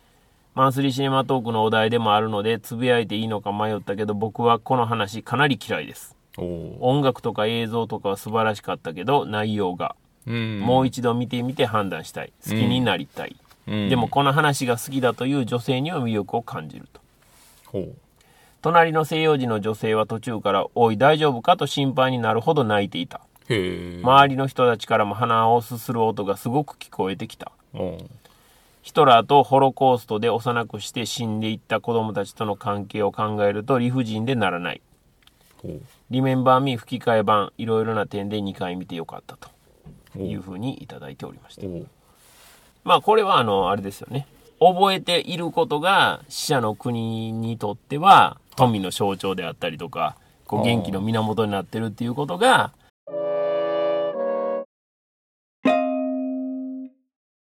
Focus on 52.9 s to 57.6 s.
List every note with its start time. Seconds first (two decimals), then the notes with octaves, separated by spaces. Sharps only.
53.09 C#3 E3 E4 D5
54.13 G3 A#3 D#4 B4 C#5
55.65 C4 D#5 F5